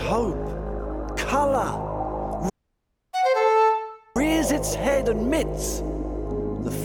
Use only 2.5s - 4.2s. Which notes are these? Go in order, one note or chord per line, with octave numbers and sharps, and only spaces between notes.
F#5
C5
A4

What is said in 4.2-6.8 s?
rears its head amidst the